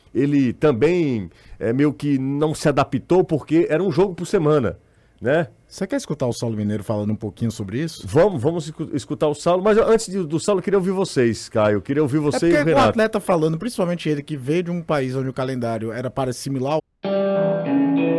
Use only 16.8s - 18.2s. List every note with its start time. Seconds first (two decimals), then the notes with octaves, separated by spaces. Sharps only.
17.05 G3
17.35 E2
17.66 C#3
17.97 E3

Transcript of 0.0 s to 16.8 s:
ele também é, meio que não se adaptou porque era um jogo por semana, né? Você quer escutar o Saulo Mineiro falando um pouquinho sobre isso? Vamos, vamos escu- escutar o Saulo, mas antes do Saulo, eu queria ouvir vocês, Caio. Eu queria ouvir É você e o Renato. atleta falando, principalmente ele que veio de um país onde o calendário era para assimilar